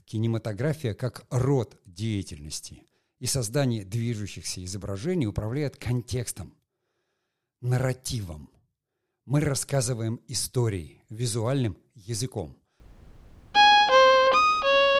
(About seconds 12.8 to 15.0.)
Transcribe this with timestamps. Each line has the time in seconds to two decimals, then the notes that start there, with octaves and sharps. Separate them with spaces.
13.55 G#5
13.91 C5
14.34 D#6
14.64 C#5